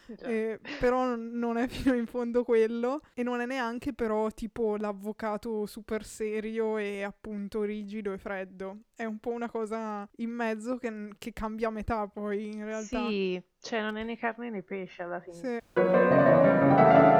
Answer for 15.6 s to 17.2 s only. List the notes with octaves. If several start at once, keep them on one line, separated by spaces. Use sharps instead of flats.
F#3 B4 C#5
B3 C5 D5
C#3 D#5
D5
E3 C#5 D#5
G3
C#3
G5
A3 E5 F#5
F5
D4 D5 E5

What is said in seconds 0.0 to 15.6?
E, però non è fino in fondo quello e non è neanche però tipo l'avvocato super serio e appunto rigido e freddo. È un po' una cosa in mezzo che, che cambia a metà poi in realtà. Sì, cioè, non è né carne né pesce alla fin sì.